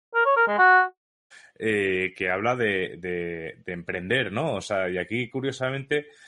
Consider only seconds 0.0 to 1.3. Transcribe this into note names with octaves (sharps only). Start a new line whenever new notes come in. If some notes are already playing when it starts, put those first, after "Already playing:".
A#4
C#5
A#4
G#3
F#4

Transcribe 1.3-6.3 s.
eh, que habla de, de, de, emprender, ¿no? O sea, y aquí curiosamente